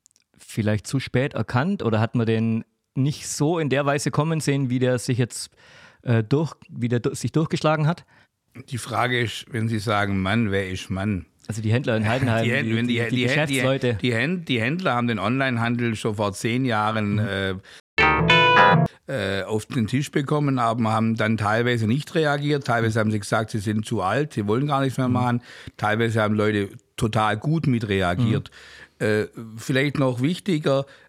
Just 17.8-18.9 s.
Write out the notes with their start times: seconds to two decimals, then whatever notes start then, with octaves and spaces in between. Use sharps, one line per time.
17.98 D2 D#3 G4 A4
18.17 A#2 E3
18.30 F4 A4 B4
18.56 F2 G3 G#3
18.70 C#3 E3 A#3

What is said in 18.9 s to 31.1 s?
äh, äh, auf den Tisch bekommen, aber haben dann teilweise nicht reagiert. Teilweise haben sie gesagt, sie sind zu alt, sie wollen gar nichts mehr mhm. machen. Teilweise haben Leute total gut mit reagiert. Mhm. Äh, vielleicht noch wichtiger,